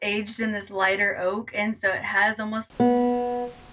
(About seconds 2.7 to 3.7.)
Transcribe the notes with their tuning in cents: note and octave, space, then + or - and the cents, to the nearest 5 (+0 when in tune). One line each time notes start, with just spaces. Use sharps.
B3 -20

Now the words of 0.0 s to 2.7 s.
aged in this lighter oak, and so it has almost